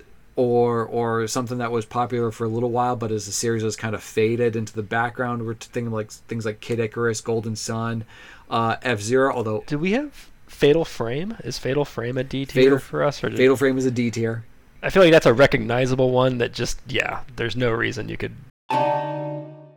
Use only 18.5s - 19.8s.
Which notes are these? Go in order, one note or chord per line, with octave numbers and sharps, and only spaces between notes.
D3 D#4 F#4 G4 G#5 A5